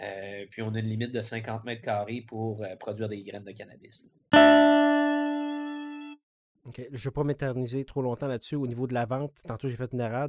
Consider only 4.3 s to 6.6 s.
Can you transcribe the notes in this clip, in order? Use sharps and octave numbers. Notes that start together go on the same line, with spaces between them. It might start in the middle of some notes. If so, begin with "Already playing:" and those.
D4 E5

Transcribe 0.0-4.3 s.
puis, on a une limite de 50 mètres carrés pour produire des graines de cannabis.